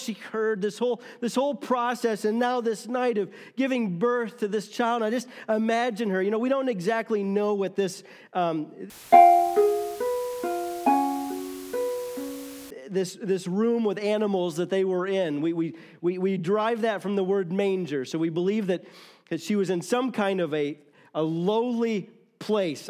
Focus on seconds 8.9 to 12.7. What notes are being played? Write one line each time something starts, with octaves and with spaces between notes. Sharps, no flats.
F4 F5 G5
G#4
B4
F4
C#4 F#5 G#5
F#4
B4
C#4